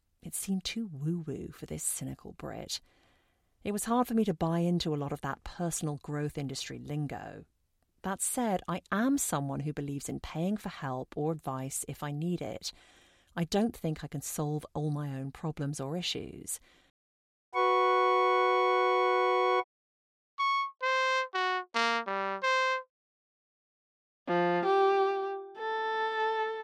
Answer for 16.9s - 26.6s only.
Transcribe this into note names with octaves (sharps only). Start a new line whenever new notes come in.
F#4 B4 C#6
C#6
C5
F#4
A#3
G3
C5
F3
G4
A4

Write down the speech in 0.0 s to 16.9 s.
It seemed too woo woo for this cynical Brit. It was hard for me to buy into a lot of that personal growth industry lingo. That said, I am someone who believes in paying for help or advice if I need it. I don't think I can solve all my own problems or issues.